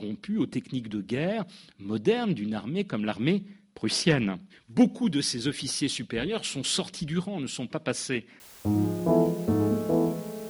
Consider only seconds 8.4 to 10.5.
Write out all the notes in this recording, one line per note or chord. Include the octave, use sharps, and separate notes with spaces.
G#2 G#3
F3
G#3
F3
E3 G#3 B3 E4 A4
G#2 A3
G#3
A3
E3 B3 E4 A4